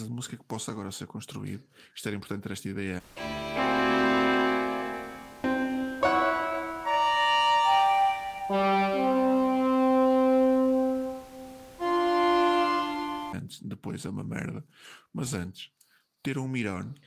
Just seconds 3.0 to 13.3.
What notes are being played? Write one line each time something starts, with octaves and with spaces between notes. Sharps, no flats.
D2 G3 E4
A#3 C4 F#4 D5 G#5
C4
E4 C#5 F#5
D5 A#5
G5
G3
C4
D4 F4 C6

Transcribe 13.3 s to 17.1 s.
antes, depois é uma merda. Mas antes, ter um Mirone